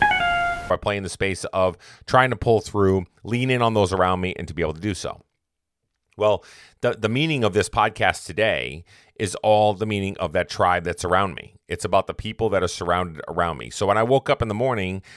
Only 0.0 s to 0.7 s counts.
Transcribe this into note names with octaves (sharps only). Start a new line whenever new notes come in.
G#5
F#5
F5